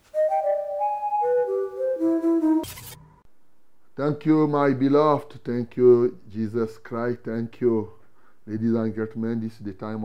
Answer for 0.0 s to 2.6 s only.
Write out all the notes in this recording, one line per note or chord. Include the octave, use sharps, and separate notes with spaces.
D#5
G5
D5
G#5
B4
G4
C5
E4
E4
D#4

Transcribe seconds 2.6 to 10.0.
Thank you, my beloved. Thank you, Jesus Christ. Thank you, ladies and gentlemen. This is the time